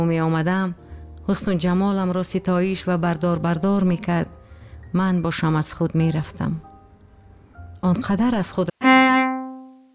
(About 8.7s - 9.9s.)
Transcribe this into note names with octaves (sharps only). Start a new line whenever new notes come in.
C4